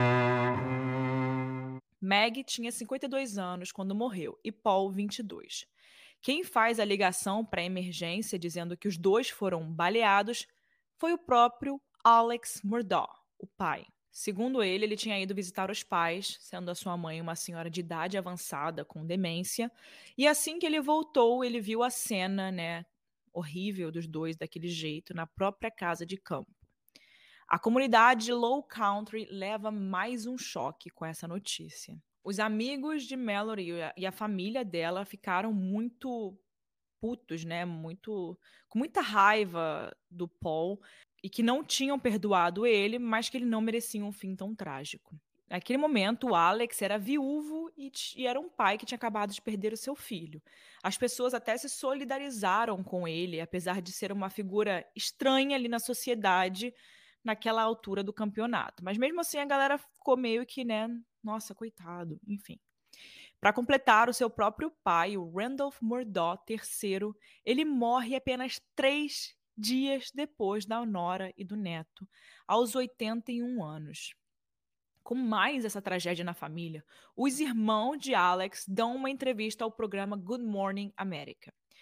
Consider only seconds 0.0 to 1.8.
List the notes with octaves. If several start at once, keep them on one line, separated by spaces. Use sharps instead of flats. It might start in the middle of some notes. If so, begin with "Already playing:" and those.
Already playing: B2
C3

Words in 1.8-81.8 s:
Maggie tinha 52 anos quando morreu e Paul 22. Quem faz a ligação para a emergência dizendo que os dois foram baleados foi o próprio Alex Murdaugh, o pai. Segundo ele, ele tinha ido visitar os pais, sendo a sua mãe uma senhora de idade avançada com demência, e assim que ele voltou, ele viu a cena, né, horrível dos dois daquele jeito na própria casa de campo. A comunidade Low Country leva mais um choque com essa notícia. Os amigos de Mallory e a família dela ficaram muito putos, né? Muito com muita raiva do Paul, e que não tinham perdoado ele, mas que ele não merecia um fim tão trágico. Naquele momento, o Alex era viúvo e, e, era um pai que tinha acabado de perder o seu filho. As pessoas até se solidarizaram com ele, apesar de ser uma figura estranha ali na sociedade naquela altura do campeonato. Mas mesmo assim, a galera ficou meio que, né, nossa, coitado, enfim. Para completar, o seu próprio pai, o Randolph Murdaugh III, ele morre apenas três dias depois da Nora e do neto, aos 81 anos. Com mais essa tragédia na família, os irmãos de Alex dão uma entrevista ao programa Good Morning America,